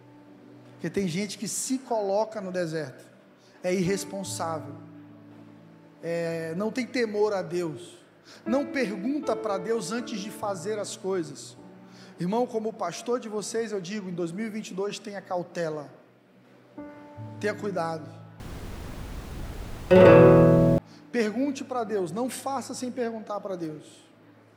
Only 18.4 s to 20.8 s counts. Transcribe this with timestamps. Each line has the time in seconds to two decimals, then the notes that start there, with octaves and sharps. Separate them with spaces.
19.91 F#3
19.96 A3
20.00 B2
20.05 E3